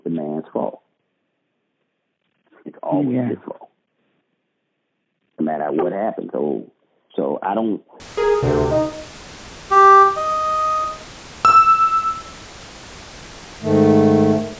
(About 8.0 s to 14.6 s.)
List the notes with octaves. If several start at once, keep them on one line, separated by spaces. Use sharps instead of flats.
G#4 A#4
D2 C3
D#4
G4
D#5
E6
G#2 D#3 A3